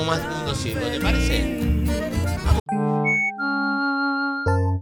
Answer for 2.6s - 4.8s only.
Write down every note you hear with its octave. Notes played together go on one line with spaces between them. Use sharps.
D3 G#3 G5
C#7
C#4 F6
F#2 A#4 C5 A5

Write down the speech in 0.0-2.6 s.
más mundo circo, ¿te parece? Vamos